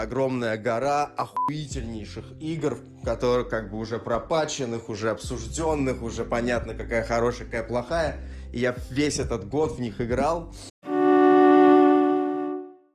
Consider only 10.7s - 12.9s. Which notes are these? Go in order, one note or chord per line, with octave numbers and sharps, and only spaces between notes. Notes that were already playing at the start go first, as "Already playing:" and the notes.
D4 F#4